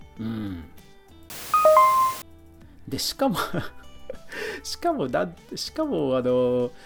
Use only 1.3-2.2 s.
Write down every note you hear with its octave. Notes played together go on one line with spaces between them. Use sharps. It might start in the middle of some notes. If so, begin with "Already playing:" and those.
D#6
D#5
C6